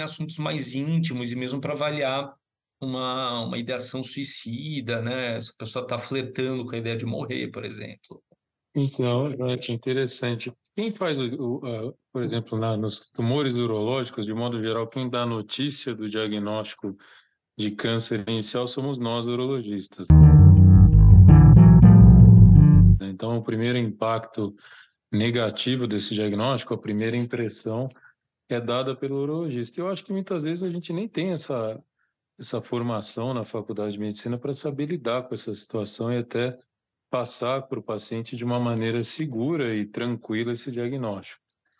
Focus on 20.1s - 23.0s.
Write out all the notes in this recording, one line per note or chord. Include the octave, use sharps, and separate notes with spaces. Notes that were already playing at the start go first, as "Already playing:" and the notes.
Already playing: D#2 D#3
D3
F#2
F#2
G#1
G#1
F#2
B1 D3 E3
A2
E3 F#3
B1
A2 F3 G3
B1
A2
G1
D3
G1